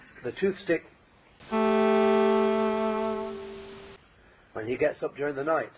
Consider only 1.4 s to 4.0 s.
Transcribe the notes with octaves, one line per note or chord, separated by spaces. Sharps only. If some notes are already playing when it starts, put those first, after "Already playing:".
A3 G4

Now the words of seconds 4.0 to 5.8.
when he gets up during the night.